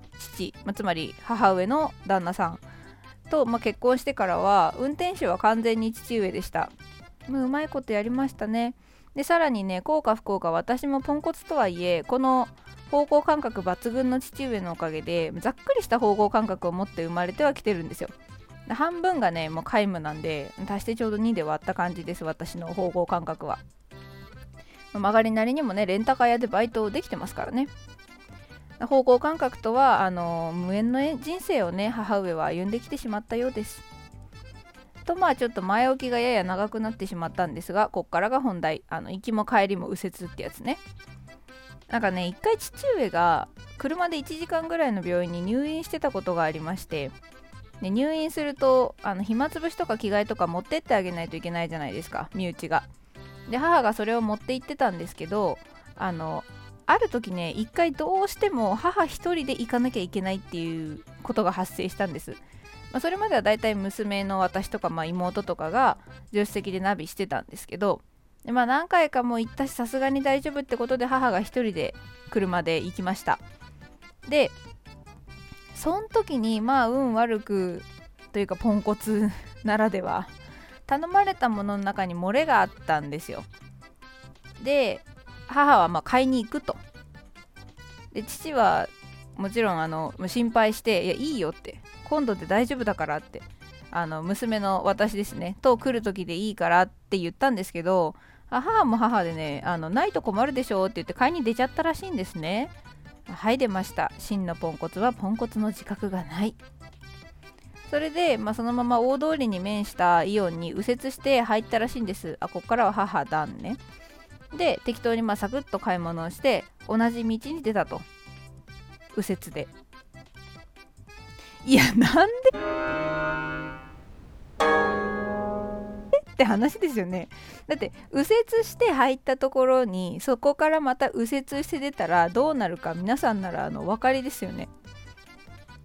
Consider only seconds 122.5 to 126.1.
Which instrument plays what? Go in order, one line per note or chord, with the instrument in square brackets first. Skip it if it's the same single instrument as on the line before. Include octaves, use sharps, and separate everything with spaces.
[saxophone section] C3 [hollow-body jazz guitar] C#4 E4 [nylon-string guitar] G#4 [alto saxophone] D#5
[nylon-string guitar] D#3 D4
[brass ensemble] G2 B2 G#3 [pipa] D#3 C#4 G#4